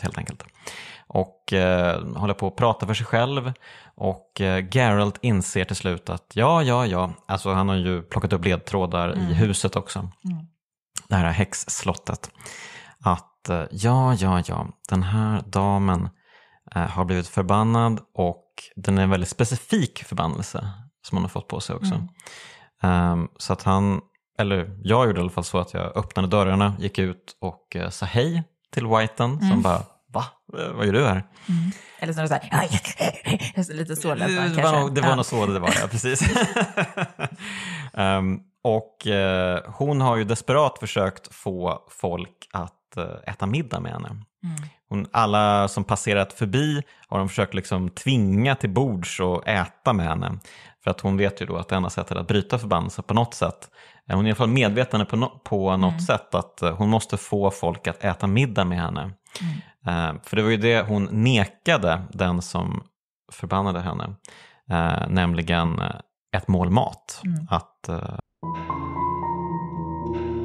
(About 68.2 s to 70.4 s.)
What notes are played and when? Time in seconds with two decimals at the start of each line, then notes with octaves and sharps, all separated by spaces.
68.43 E2 B5
68.70 C#3 C6
68.96 F3 B5
69.23 F3 A#5
69.49 E2
69.75 E2
70.02 A#2
70.28 A#2